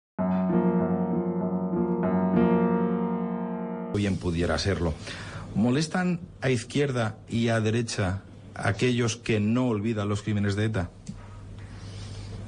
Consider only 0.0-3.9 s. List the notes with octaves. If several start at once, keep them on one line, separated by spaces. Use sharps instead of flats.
F#2
F3 A#3
F#2
F3 A#3
F#2
F3 A#3
F#2
F3 A#3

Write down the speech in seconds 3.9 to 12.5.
bien pudiera serlo. ¿Molestan a izquierda y a derecha aquellos que no olvidan los crímenes de ETA?